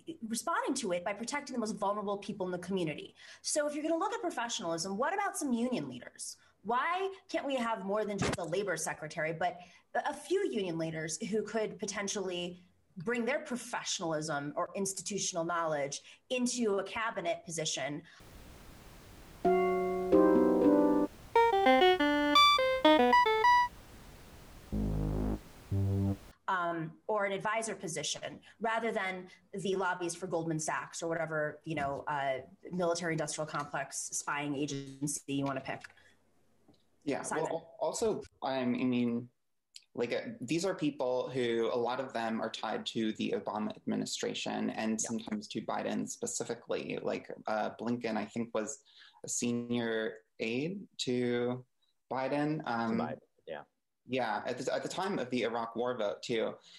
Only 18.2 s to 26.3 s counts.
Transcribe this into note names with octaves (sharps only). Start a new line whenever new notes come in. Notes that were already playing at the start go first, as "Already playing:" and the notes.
F#3 F#4 F5
F#3 D#4 E4 G4 C5
B3
D4 B4
A#4
G4
C4
F#4
D4
D6
C5
D#4
B3
B5
A4
B5
G#1
G2